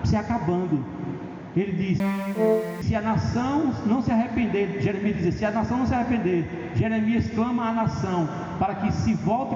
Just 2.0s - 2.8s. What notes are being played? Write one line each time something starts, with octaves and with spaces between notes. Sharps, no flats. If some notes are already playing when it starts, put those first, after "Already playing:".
Already playing: G3
F3 A3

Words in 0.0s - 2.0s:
se acabando, ele diz: